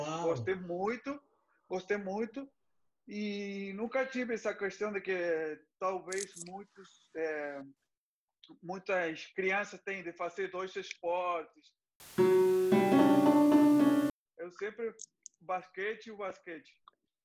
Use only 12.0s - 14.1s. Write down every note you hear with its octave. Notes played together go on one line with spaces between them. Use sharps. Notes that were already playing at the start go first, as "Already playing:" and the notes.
F#3
G3
C#4
D4
D4
D4
C#4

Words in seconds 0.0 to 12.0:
Uau. Gostei muito, gostei muito e nunca tive essa questão de que talvez muitos, é, muitas crianças têm de fazer dois esportes.